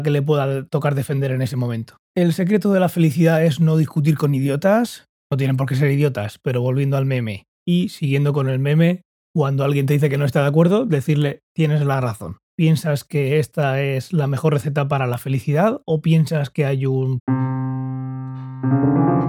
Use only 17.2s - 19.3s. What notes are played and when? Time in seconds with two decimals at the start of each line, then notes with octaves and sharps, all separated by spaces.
17.28 C3
18.63 C3
18.71 C#3
18.83 D3
18.95 E3
19.08 F3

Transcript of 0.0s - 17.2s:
que le pueda tocar defender en ese momento. El secreto de la felicidad es no discutir con idiotas, no tienen por qué ser idiotas, pero volviendo al meme y siguiendo con el meme, cuando alguien te dice que no está de acuerdo, decirle tienes la razón. ¿Piensas que esta es la mejor receta para la felicidad o piensas que hay un